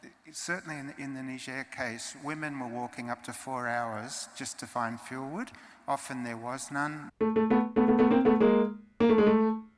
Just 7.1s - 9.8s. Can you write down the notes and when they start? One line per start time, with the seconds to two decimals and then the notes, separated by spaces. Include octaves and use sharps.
7.21 A3
7.36 A3
7.50 A3 B3
7.76 A3 B3
7.88 A3 B3
7.99 A3 B3
8.10 A#3 C4
8.25 A3 B3
8.40 G#3 A#3
9.00 A#3
9.09 A3
9.18 G#3
9.26 A3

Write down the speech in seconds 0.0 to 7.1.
Certainly in the, in the Niger case, women were walking up to four hours just to find fuel wood. Often there was none.